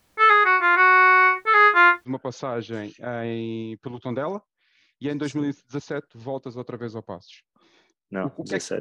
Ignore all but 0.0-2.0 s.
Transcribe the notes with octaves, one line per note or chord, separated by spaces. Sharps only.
A4
G#4
F#4
F4
F#4
A4
G#4
F4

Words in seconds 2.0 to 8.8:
uma passagem em, pelo Tondela e em 2017 voltas outra vez ao Passos. Não, o, o 17, é